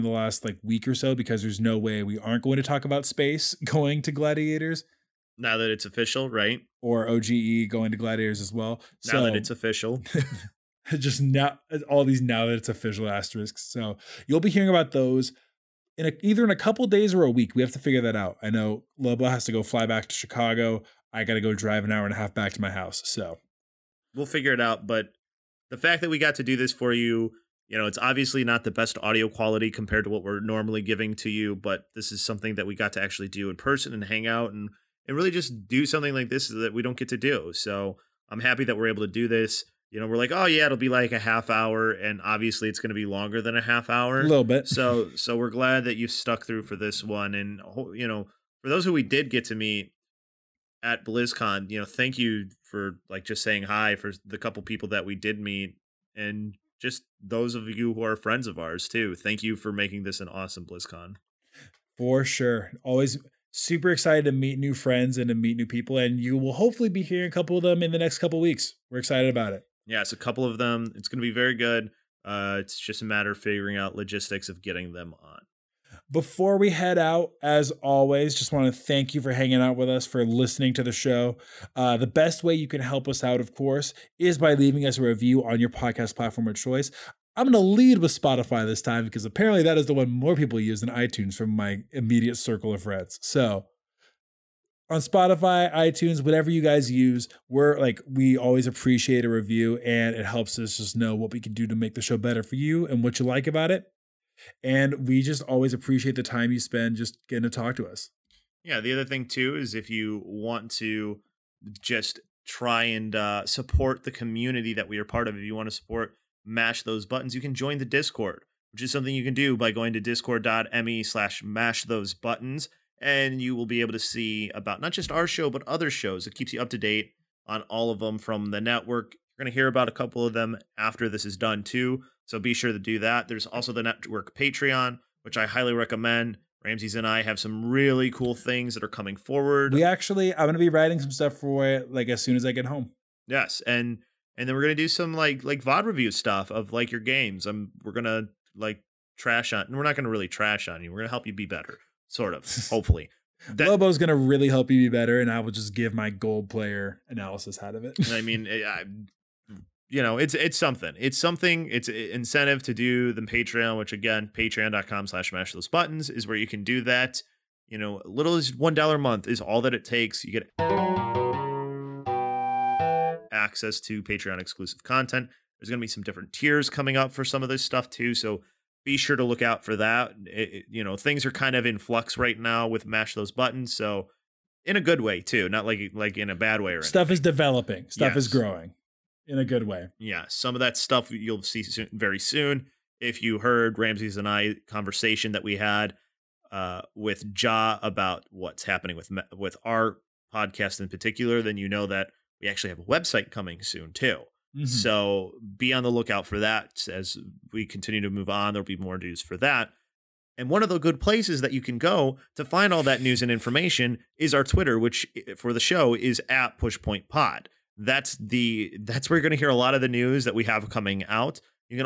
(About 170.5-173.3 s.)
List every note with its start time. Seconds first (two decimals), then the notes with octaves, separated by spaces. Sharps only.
170.59 E3 A#5
170.69 G3
170.77 F#3
170.96 A#2
171.15 B2
171.33 C#3
172.06 B2 G5
172.80 E3